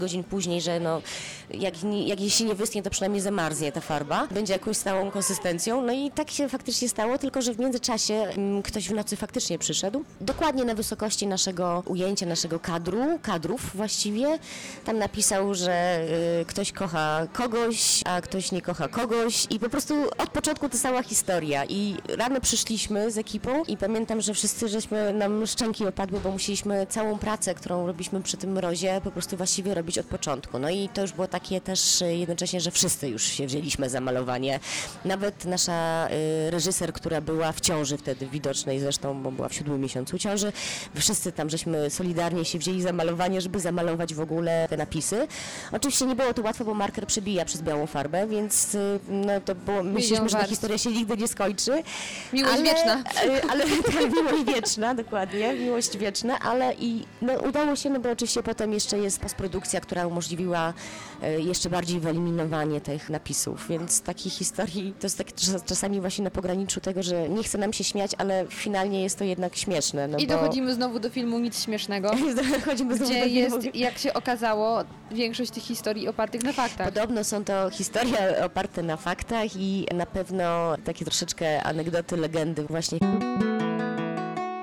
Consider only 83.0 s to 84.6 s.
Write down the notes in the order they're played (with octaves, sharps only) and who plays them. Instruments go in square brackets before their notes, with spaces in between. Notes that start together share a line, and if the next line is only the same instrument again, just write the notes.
[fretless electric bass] G3 [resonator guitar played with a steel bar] F#4
[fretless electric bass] A3
[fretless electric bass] B3 [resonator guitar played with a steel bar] F#4
[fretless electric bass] G3
[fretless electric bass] A3 [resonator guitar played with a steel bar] B3
[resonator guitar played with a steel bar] E3
B3
E3
F#4
F#4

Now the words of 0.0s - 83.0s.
godzin później, że no, jak, jak jeśli nie wyschnie, to przynajmniej zamarznie ta farba, będzie jakąś stałą konsystencją, no i tak się faktycznie stało, tylko że w międzyczasie mm, ktoś w nocy faktycznie przyszedł, dokładnie na wysokości naszego ujęcia, naszego kadru, kadrów właściwie, tam napisał, że y, ktoś kocha kogoś, a ktoś nie kocha kogoś i po prostu od początku to cała historia i rano przyszliśmy z ekipą i pamiętam, że wszyscy żeśmy, nam szczęki opadły, bo musieliśmy całą pracę, którą robiliśmy przy tym mrozie, po prostu właściwie robić od początku. No i to już było takie też y, jednocześnie, że wszyscy już się wzięliśmy za malowanie. Nawet nasza y, reżyser, która była w ciąży wtedy widocznej zresztą, bo była w siódmym miesiącu ciąży, wszyscy tam żeśmy solidarnie się wzięli za malowanie, żeby zamalować w ogóle te napisy. Oczywiście nie było to łatwe, bo marker przebija przez białą farbę, więc y, no to było, myśleliśmy, że ta historia się nigdy nie skończy. Miłość ale, wieczna. Ale tak, miłość wieczna, dokładnie, miłość wieczna, ale i no, udało się, no bo oczywiście potem jeszcze jest postprodukcja, która umożliwiła y, jeszcze bardziej wyeliminowanie tych napisów, więc takich historii to jest tak czas- czasami właśnie na pograniczu tego, że nie chce nam się śmiać, ale finalnie jest to jednak śmieszne. No I bo... dochodzimy znowu do filmu Nic Śmiesznego, gdzie jest, jak się okazało, większość tych historii opartych na faktach. Podobno są to historie oparte na faktach i na pewno takie troszeczkę anegdoty, legendy właśnie